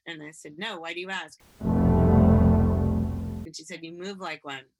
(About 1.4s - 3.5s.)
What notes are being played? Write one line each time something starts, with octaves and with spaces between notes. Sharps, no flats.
F1 C2 F2 B2 G3 A3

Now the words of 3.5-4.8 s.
And she said, you move like one.